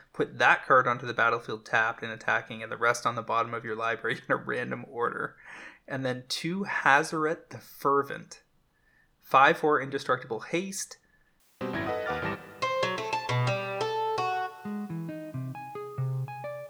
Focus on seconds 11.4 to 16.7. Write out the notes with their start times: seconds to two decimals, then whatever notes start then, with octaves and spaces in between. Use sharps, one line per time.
11.61 B2 G3 C4
11.73 G#1 F#2 E4 G#6 A#6
11.86 A4 B4 D#5 F#5 D#6
12.06 D#2 B4 F#5 D6 F6 A6
12.22 G#1 E3 G3 A5 A#6 E7
12.62 C5
12.83 F#3
12.98 A3
13.13 A5
13.29 B2
13.47 G3
13.81 A4
14.18 F#4
14.65 G#3
14.90 E3
15.09 D#4
15.34 C3
15.55 G#5
15.75 G#4
15.98 C3
16.28 G#5
16.44 D5